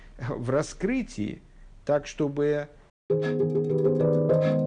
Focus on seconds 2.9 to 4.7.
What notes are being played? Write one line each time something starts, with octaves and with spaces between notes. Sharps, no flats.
D#3 G#4 C5
B3
D#3 G#4
B3 G#4
D#3 G4 B4
B3 G#4 C5
D#3 B4 D5
B3
D#3 C5 D#5
G#3 B3